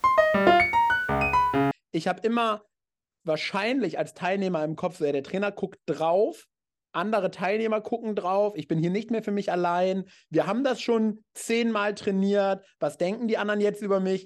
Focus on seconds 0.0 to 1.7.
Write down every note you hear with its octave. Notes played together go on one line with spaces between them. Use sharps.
C6
D#5
G3
F4
C#7
A#5
F#6
C#2
D#7
B5
C#3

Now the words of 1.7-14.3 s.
Ich habe immer wahrscheinlich als Teilnehmer im Kopf, so, ja, der Trainer guckt drauf, andere Teilnehmer gucken drauf. Ich bin hier nicht mehr für mich allein. Wir haben das schon zehnmal trainiert. Was denken die anderen jetzt über mich?